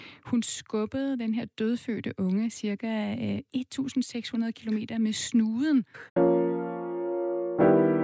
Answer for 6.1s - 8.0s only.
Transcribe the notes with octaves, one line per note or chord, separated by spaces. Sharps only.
F3 A#3 C#4
D#3 G3 B3 E4 G4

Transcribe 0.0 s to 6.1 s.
Hun skubbede den her dødfødte unge cirka øh, 1.600 kilometer med snuden.